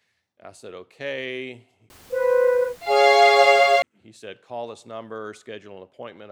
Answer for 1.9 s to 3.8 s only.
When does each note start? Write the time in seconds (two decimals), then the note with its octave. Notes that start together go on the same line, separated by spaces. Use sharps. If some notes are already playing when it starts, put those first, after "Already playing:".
2.10 B4 C5
2.86 G#4 C#5 F5 G#5